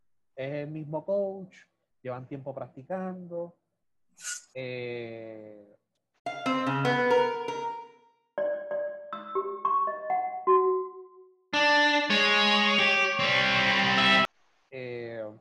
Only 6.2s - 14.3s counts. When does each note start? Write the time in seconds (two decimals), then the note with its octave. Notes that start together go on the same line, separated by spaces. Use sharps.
6.26 F5
6.46 C4
6.66 C#3
6.85 B3
7.10 A#4
7.48 A#4
8.38 D5
8.71 D5
9.13 E6
9.35 G4
9.65 C#6
9.87 D#5
10.10 F#5
10.47 F#4
11.54 D4
12.10 G#3 C#5
12.79 G4
13.19 G3 C4
13.98 E5